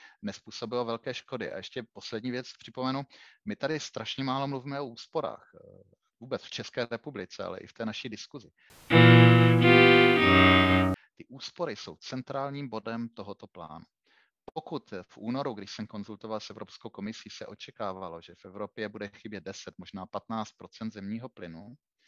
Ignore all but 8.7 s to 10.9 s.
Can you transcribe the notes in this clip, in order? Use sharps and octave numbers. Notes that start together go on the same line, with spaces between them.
A#2 E3
B3 F4 G4
F#2 D#4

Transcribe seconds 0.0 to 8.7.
nespůsobilo velké škody. A ještě poslední věc připomenu, my tady strašně málo mluvíme o úsporách vůbec v České republice, ale i v té naší diskuzi.